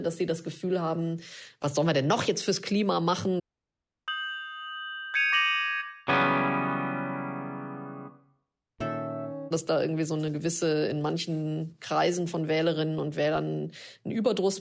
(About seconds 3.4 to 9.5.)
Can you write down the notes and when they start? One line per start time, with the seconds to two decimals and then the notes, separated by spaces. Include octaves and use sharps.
4.08 D#6 G6 F#7
5.14 G6 G#6 C#7 D#7 F7
5.33 D6 A#6 D#7 F7 F#7
6.08 C#3 E3 F#3 G3 B3 C#4
8.80 A#2 D#3 C#4 A4 E5